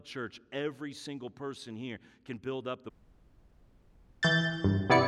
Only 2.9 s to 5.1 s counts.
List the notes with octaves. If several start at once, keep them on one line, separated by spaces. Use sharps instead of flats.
E3 G6 A6
G2
C3 B3 E4 D5 C#7